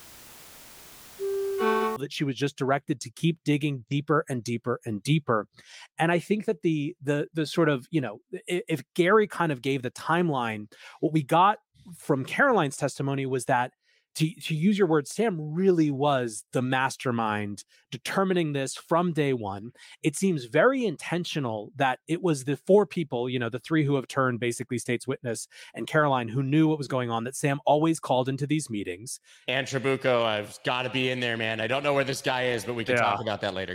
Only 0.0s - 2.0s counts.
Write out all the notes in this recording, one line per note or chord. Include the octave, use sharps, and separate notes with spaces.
G4
A3 F#4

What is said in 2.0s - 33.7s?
that she was just directed to keep digging deeper and deeper and deeper and i think that the the the sort of you know if, if gary kind of gave the timeline what we got from Caroline's testimony was that to, to use your word, Sam really was the mastermind determining this from day one. It seems very intentional that it was the four people, you know, the three who have turned basically state's witness and Caroline who knew what was going on, that Sam always called into these meetings. And Trabucco, I've got to be in there, man. I don't know where this guy is, but we can yeah. talk about that later.